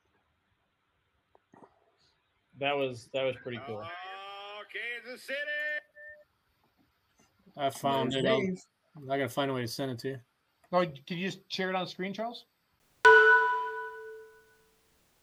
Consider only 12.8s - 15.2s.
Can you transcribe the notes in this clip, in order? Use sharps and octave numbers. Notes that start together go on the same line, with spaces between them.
A4 B5 F#6